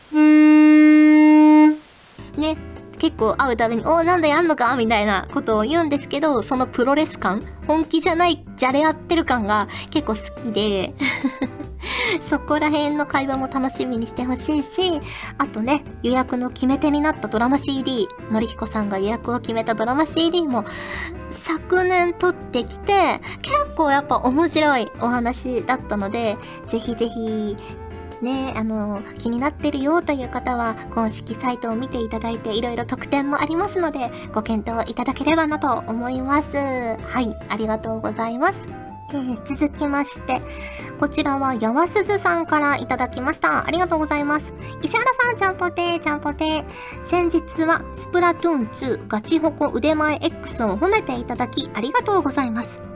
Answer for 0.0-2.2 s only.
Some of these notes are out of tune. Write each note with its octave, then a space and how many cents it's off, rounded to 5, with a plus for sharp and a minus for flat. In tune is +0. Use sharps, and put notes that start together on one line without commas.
D#4 -35